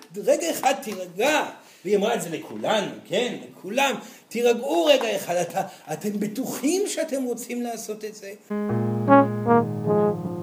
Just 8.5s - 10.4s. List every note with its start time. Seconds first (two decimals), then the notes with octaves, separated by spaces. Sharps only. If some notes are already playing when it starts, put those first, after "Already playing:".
Already playing: G#3
8.69 A#2
9.08 G#3 C#4
9.47 G#1 A#3
9.86 F3 G#3
10.25 F3